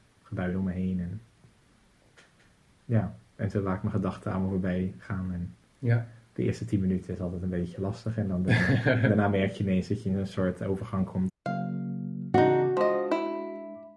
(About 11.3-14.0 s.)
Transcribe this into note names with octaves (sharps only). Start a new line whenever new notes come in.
C#3 F#3 A#3 F5
C#3 E3 D4 D#4 F#4
F3 G#3 D4 D#5 D6
E4